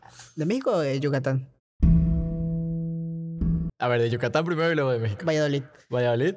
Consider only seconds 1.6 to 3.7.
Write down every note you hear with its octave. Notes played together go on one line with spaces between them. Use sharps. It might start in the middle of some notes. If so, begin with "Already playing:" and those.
E3
E3